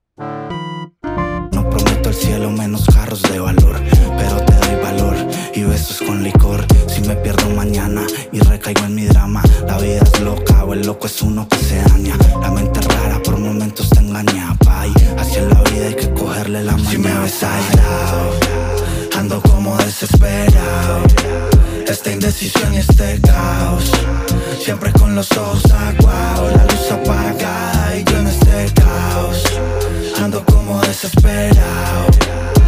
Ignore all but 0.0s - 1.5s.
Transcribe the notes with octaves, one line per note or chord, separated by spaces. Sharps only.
A2 D3
D#3 F3 B5
G1 D4 D#4 F4
C#2 F3 D5 C6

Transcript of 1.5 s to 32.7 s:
no prometo el cielo, menos carros de valor. Pero te doy valor y besos con licor. Si me pierdo mañana y recaigo en mi drama, la vida es loca o el loco es uno que se daña. La mente rara, por momentos te engaña. Así es la vida, hay que cogerle la mano. Si ando como desesperado. Esta indecisión y este caos. Siempre con los ojos aguados La luz apagada y yo en este caos. Ando como desesperado